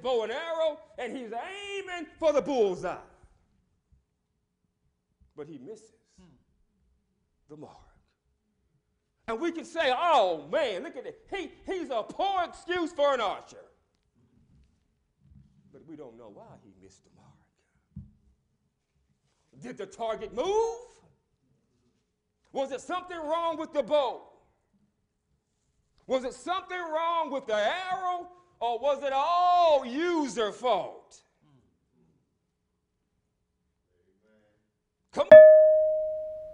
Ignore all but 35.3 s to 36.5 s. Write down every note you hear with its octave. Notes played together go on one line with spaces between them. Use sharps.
D#5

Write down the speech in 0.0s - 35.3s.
bow and arrow, and he's aiming for the bullseye. But he misses the mark. And we can say, oh man, look at it. He, he's a poor excuse for an archer. But we don't know why he missed the mark. Did the target move? Was it something wrong with the bow? Was it something wrong with the arrow? Or was it all user fault? Come